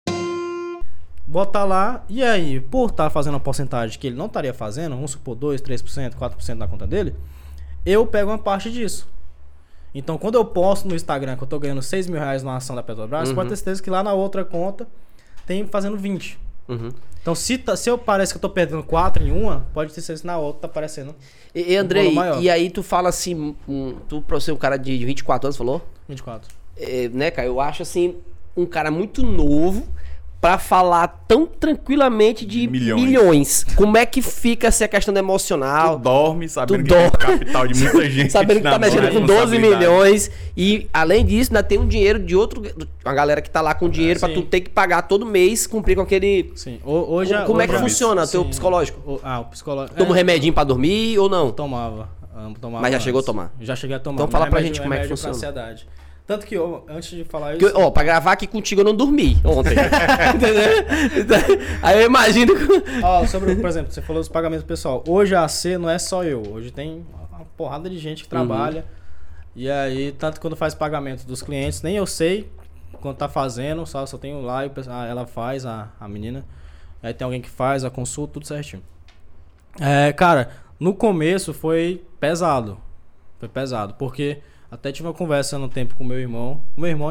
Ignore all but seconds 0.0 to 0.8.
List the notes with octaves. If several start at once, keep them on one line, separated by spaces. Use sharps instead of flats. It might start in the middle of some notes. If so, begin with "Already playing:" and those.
F4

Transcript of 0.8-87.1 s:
Botar lá, e aí, por estar fazendo uma porcentagem que ele não estaria fazendo, vamos supor 2, 3%, 4% na conta dele, eu pego uma parte disso. Então, quando eu posto no Instagram que eu tô ganhando 6 mil reais numa ação da Petrobras, Uhum. pode ter certeza que lá na outra conta tem fazendo 20. Uhum. Então, se, tá- se eu parece que eu tô perdendo 4 em uma, pode ter certeza que na outra tá aparecendo E, e Andrei, maior. e aí tu fala assim, um, tu pra ser um cara de 24 anos, falou? 24. É, né, cara, eu acho assim, um cara muito novo pra falar tão tranquilamente de Milhões. milhões. Como é que fica essa questão do emocional? Tu dorme sabendo Tu que tem dorme. capital de muita gente. Sabendo que tá mexendo com 12 responsabilidade. milhões e além disso ainda tem um dinheiro de outro, uma galera que tá lá com dinheiro pra sim. tu ter que pagar todo mês, cumprir com aquele Sim. Ho- Hoje, como, como é que funciona o teu psicológico? O- ah, o psicológico. Toma um remedinho pra dormir ou não? Tomava. ah, tomava Mas já antes. chegou a tomar? Já cheguei a tomar. Então fala pra gente como é que funciona. ansiedade. Tanto que, eu, antes de falar isso... ó, pra gravar aqui contigo eu não dormi ontem. Entendeu? Aí eu imagino. Ó, sobre, por exemplo, você falou dos pagamentos pessoal. Hoje a AC não é só eu. Hoje tem uma porrada de gente que trabalha. E aí, tanto quando faz pagamento dos clientes, nem eu sei quando tá fazendo, só, só tenho lá e ah, ela faz, a, a menina. Aí tem alguém que faz a consulta, tudo certinho. É, cara, no começo foi pesado. Foi pesado, porque até tive uma conversa no tempo com meu irmão, o meu irmão